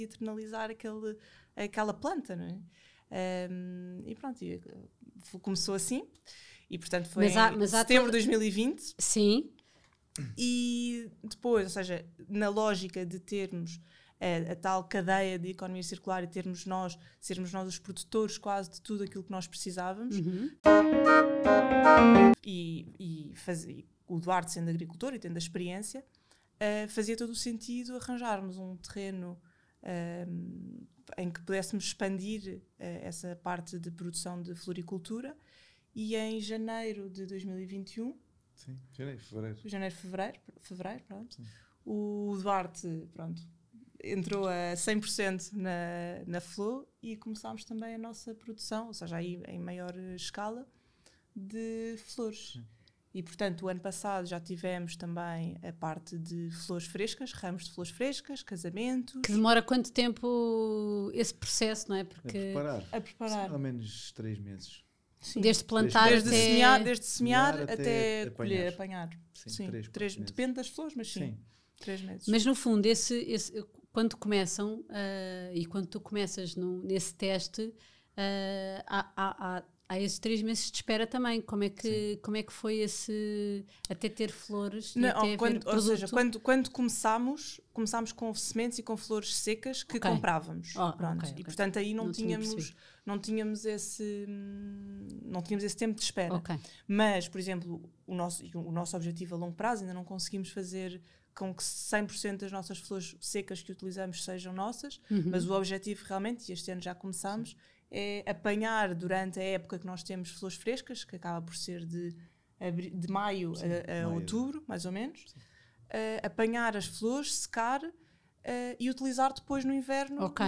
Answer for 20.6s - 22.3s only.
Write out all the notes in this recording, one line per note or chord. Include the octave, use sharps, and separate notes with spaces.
G#3 D#4
C#4
D#4 A#4 D#5
G#3 C4
C4
D#4 A#4 D#5
A#3
G3